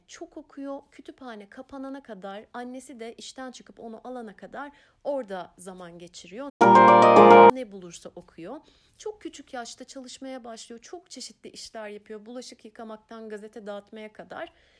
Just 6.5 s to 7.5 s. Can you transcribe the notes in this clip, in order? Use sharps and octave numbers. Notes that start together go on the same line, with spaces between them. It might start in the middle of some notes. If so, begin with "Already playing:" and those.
A#2 G3 A#4
C5
D5
D#5
A#2 F3 G#3 D5
A#4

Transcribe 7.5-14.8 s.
Ne bulursa okuyor. Çok küçük yaşta çalışmaya başlıyor. Çok çeşitli işler yapıyor. Bulaşık yıkamaktan gazete dağıtmaya kadar